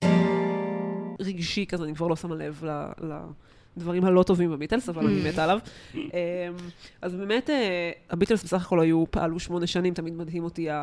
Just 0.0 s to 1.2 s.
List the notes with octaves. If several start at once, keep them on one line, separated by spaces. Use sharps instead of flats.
F3 G3 G#3 A#3 D5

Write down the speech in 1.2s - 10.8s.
רגשי כזה, אני כבר לא שמה לב לדברים הלא טובים בביטלס, אבל אני מתה עליו. אמ, אז באמת, אה, הביטלס בסך הכל היו, פעלו שמונה שנים, תמיד מדהים אותי